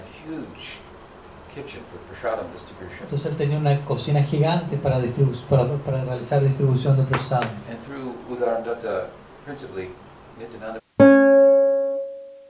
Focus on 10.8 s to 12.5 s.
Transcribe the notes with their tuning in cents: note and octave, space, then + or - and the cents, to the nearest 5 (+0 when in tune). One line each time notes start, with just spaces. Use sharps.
C#4 -15